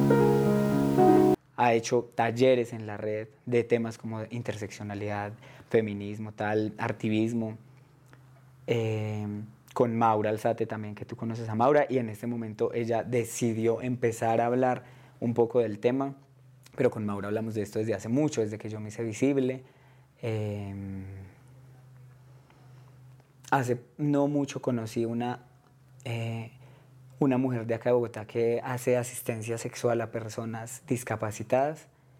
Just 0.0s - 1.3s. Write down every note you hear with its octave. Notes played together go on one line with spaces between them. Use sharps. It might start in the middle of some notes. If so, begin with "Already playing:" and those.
Already playing: C#2 C#3 G#3
A#4
C#2 G#4
G#3
C#3
G#3 F#4
D#4
F#4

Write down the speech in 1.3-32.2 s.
ha hecho talleres en la red de temas como interseccionalidad, feminismo, tal, activismo. Eh, con Maura Alzate también, que tú conoces a Maura, y en este momento ella decidió empezar a hablar un poco del tema, pero con Maura hablamos de esto desde hace mucho, desde que yo me hice visible. Eh, hace no mucho conocí una eh, una mujer de acá de Bogotá que hace asistencia sexual a personas discapacitadas